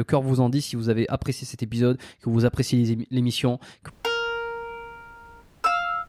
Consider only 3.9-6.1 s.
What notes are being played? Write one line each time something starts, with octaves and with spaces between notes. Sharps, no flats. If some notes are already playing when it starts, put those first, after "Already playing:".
A#4
F5 E6